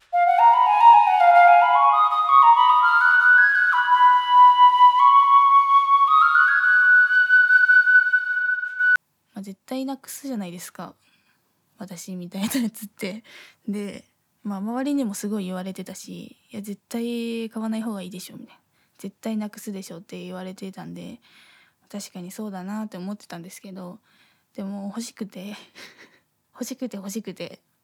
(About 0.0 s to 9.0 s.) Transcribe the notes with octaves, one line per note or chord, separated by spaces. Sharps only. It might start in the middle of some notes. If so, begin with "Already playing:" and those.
F5
F#5
A#5
B5
G#5
A#5
G#5
F#5
F5
F5
G#5
B5
C#6
D#6
D#6
C#6
A#5
B5
D#6
F6
F#6
F#6
G#6
F#6
B5
B5
C#6
D#6
F6
F#6
G#6
F#6
F#6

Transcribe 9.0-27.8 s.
まあ、絶対なくすじゃないですか。私みたいなやつって。でまあ周りにもすごい言われてたしいや絶対買わない方がいいでしょみたいな。絶対なくすでしょって言われてたんで確かにそうだなって思ってたんですけどでも欲しくて欲しくて欲しくて